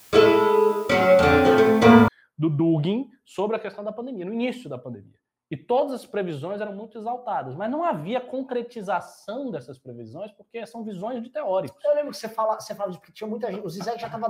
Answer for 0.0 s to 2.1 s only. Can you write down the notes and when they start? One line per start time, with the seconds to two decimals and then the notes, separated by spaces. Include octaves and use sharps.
0.13 G#3 E4 A4
0.89 F#3 C#4
1.19 F2 D3
1.45 F3 A3
1.58 A3
1.81 E2 A2 A#3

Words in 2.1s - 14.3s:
do Dugin sobre a questão da pandemia, no início da pandemia. E todas as previsões eram muito exaltadas, mas não havia concretização dessas previsões, porque são visões de teóricos. Eu lembro que você fala, você fala que tinha muita gente, o Zizek já estava